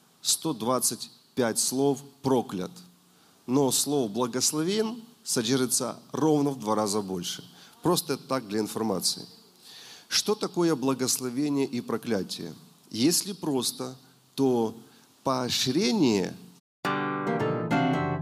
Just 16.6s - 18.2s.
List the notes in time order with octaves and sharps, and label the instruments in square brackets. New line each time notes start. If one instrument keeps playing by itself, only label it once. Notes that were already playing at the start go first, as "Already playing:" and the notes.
[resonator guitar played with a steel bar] B2 D3 G3 [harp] B4
[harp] B1 E3 [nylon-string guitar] A#3 G4
[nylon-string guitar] A#2 D#4 A4 [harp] C#3 E3 F3
[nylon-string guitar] C3 C4 F5 [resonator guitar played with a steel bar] D4 F#4
[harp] C2 F#2 [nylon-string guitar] G4 C5 E5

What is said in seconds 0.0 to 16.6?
125 слов «проклят» но слово «благословен» содержится ровно в два раза больше. Просто так для информации. Что такое благословение и проклятие? Если просто, то поощрение